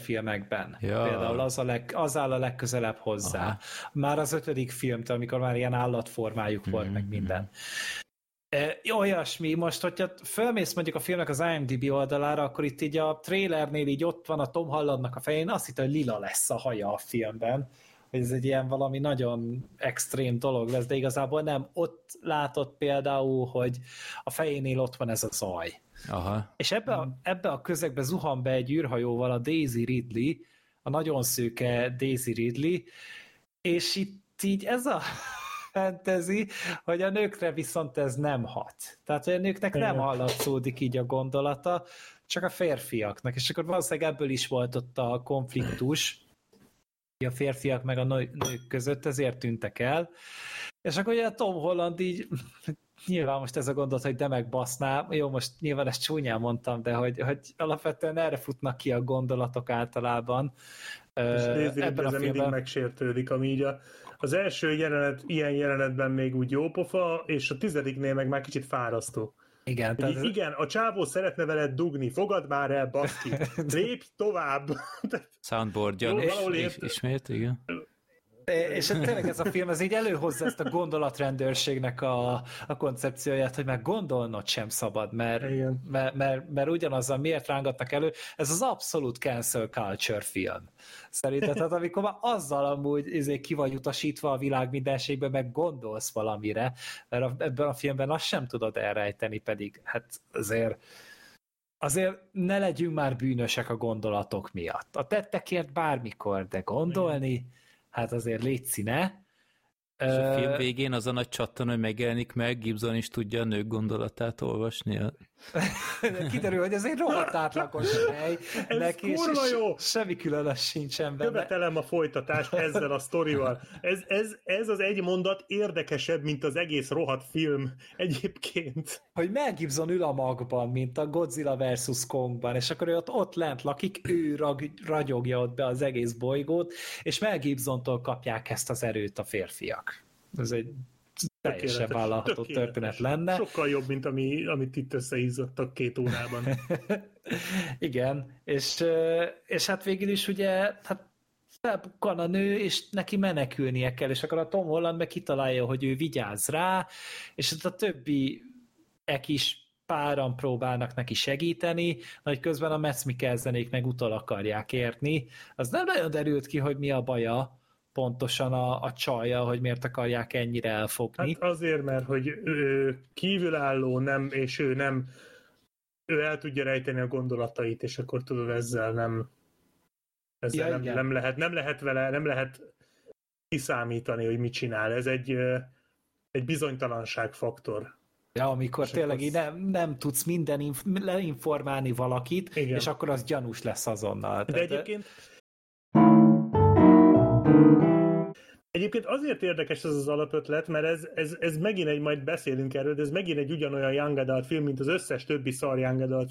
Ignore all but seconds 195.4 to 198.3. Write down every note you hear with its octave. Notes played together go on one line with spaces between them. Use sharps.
D#3 A3 E4 C#5 F5 B5
D2 G2 A4
F#3 A#3 C#4 D#4 E4 F#4
B1 A#2 E5
D3 D#3 A3 B3
E3 G3 E4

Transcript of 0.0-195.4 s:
filmekben. Ja. Például az, a leg, az áll a legközelebb hozzá. Aha. Már az ötödik filmtől, amikor már ilyen állatformájuk volt, meg minden. E, olyasmi, most, hogyha fölmész mondjuk a filmnek az IMDb oldalára, akkor itt így a trailernél így ott van a Tom Hollandnak a fején, azt hittem, hogy lila lesz a haja a filmben, hogy ez egy ilyen valami nagyon extrém dolog lesz, de igazából nem. Ott látott például, hogy a fejénél ott van ez a zaj. aha, És ebbe a, ebbe a közegbe zuhan be egy űrhajóval a Daisy Ridley, a nagyon szőke Daisy Ridley, és itt így ez a fantasy, hogy a nőkre viszont ez nem hat. Tehát, hogy a nőknek nem hallatszódik így a gondolata, csak a férfiaknak. És akkor valószínűleg ebből is volt ott a konfliktus, a férfiak meg a nő- nők között, ezért tűntek el. És akkor ugye Tom Holland így nyilván most ez a gondolat, hogy de megbaszná, jó, most nyilván ezt csúnyán mondtam, de hogy, hogy alapvetően erre futnak ki a gondolatok általában. És Daisy ebben a Ridley mindig filmben. megsértődik, ami így a, az első jelenet, ilyen jelenetben még úgy jó pofa, és a tizediknél meg már kicsit fárasztó. Igen, Tehát igen, a csávó szeretne veled dugni, fogad már el, baszki, lépj tovább. Tehát soundboardja, Jó, és, és, ismét, igen. És tényleg ez a film, ez így előhozza ezt a gondolatrendőrségnek a, a koncepcióját, hogy már gondolnod sem szabad, mert, Igen. mert, mert, mert ugyanazzal miért rángatnak elő, ez az abszolút cancel culture film. Szerinted, tehát amikor már azzal amúgy izé, ki vagy utasítva a világ mindenségbe, meg gondolsz valamire, mert a, ebben a filmben azt sem tudod elrejteni, pedig hát azért azért ne legyünk már bűnösek a gondolatok miatt. A tettekért bármikor, de gondolni, hát azért légy színe. És a film végén az a nagy csattan, hogy megjelenik meg, Gibson is tudja a nők gondolatát olvasni. Kiderül, hogy ez egy rohadt átlagos hely. Ez neki, kurva jó! Semmi különös sincsen benne. Követelem a folytatást ezzel a sztorival. Ez, ez, ez az egy mondat érdekesebb, mint az egész rohadt film egyébként. hogy Mel Gibson ül a magban, mint a Godzilla vs. Kongban, és akkor ő ott, ott lent lakik, ő rag, ragyogja ott be az egész bolygót, és Mel Gibsontól kapják ezt az erőt a férfiak. Ez egy teljesen vállalható tökéletes. történet lenne. Sokkal jobb, mint ami, amit itt összehízottak két órában. Igen, és, és hát végül is ugye, hát felbukkan a nő, és neki menekülnie kell, és akkor a Tom Holland meg kitalálja, hogy ő vigyáz rá, és hát a többi ek is páran próbálnak neki segíteni, hogy közben a Metz Mikkelzenék meg utol akarják érni. Az nem nagyon derült ki, hogy mi a baja pontosan a, a csalja, hogy miért akarják ennyire elfogni. Hát azért, mert hogy ő kívülálló nem, és ő nem ő el tudja rejteni a gondolatait, és akkor tudod ezzel nem ezzel Ja, nem, igen. nem, lehet, nem lehet vele, nem lehet kiszámítani, hogy mit csinál. Ez egy, egy bizonytalanságfaktor. Ja, amikor És tényleg így nem, nem tudsz minden inf- leinformálni valakit, Igen. és akkor az gyanús lesz azonnal. De Tehát, egyébként,